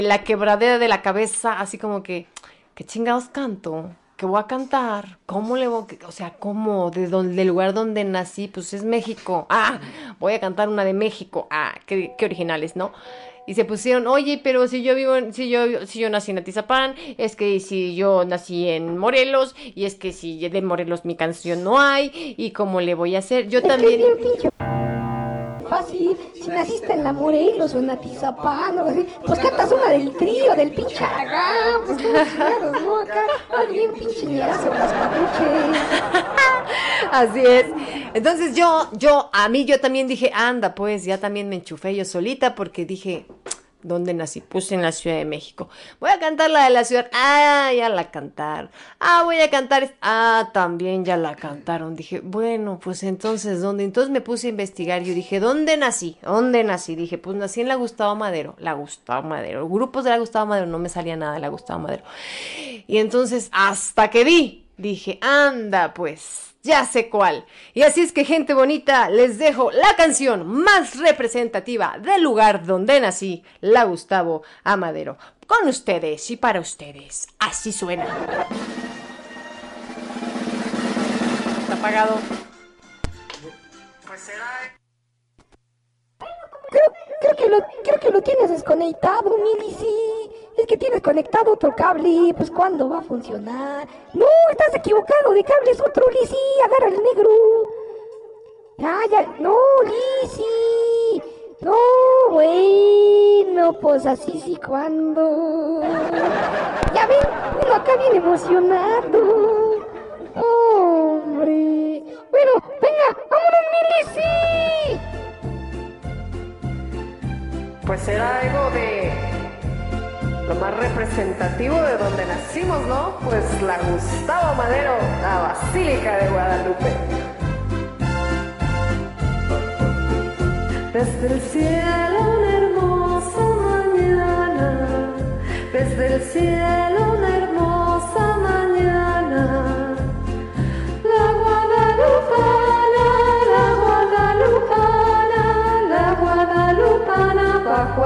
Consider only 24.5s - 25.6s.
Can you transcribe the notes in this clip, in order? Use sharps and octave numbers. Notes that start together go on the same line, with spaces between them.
C2 A#2